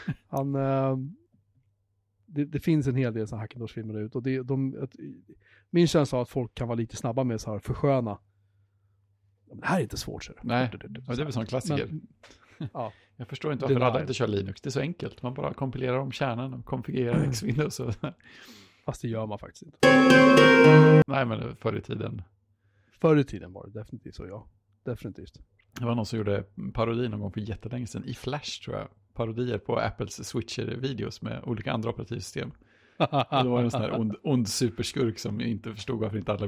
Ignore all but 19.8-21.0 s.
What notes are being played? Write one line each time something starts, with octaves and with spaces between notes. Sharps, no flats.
C4 C#5
C4 C5
C4 A#4
D#3